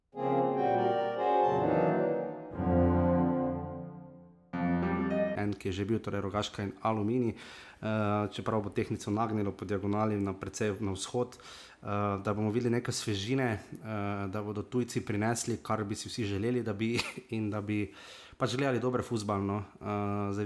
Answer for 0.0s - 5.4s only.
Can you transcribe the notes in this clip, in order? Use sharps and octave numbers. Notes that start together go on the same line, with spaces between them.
C#3 F3 A#3 C4 G#4
A#2 G3 F#4 G5
A#4 D5
C#4 F#4 G#4 C5
F2 A#2 C#3 F#3 A5
D#3 E3 F#3 A#3 D4 D#4
F2 D3 F3
F2
G3
D#5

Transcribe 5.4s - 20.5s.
en, ki je že bil, torej Rogaška in Alumini, uh, čeprav bo tehnico nagnilo po diagonali na precej na vzhod. Uh, da bomo videli nekaj svežine, uh, da bodo tujci prinesli, kar bi si vsi želeli, da bi, in da bi pač gledali dobre futbal. No. Uh, zdaj